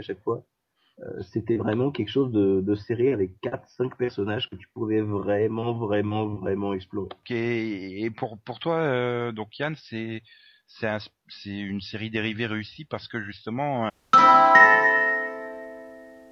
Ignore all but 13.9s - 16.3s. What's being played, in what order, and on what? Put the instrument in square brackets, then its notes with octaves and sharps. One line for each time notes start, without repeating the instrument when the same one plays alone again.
[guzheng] C4 E4 [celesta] E6
[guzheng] A4 [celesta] A#6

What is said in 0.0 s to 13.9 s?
chaque fois. Euh, c'était vraiment quelque chose de, de serré avec 4 5 personnages que tu pouvais vraiment vraiment vraiment explorer. Ok, Et pour pour toi, euh, donc Yann, c'est c'est un- c'est une série dérivée réussie parce que justement,